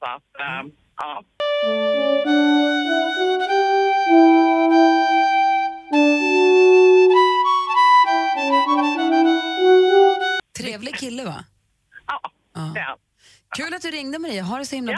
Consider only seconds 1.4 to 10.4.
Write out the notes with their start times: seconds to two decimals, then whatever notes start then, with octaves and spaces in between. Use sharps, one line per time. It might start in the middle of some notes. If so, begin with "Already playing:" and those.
Already playing: D5
1.64 A3
1.95 C#4
2.25 D4 F#5
2.87 E4
3.17 F#4
3.39 F#5
3.47 G4 G5
4.09 E4
4.69 G5
5.92 D4 A5
6.22 F#4
7.09 A5
7.14 B5
7.44 C#6
7.68 A5
7.75 B5
8.05 E4 G5
8.35 C#4 A5
8.51 B5
8.66 D4 C#6
8.76 G5
8.81 A5
8.97 E4 F#5
9.10 G5
9.24 F#5
9.58 F#4
9.88 G4
10.19 F#5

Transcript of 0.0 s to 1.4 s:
Så att, eh, ja.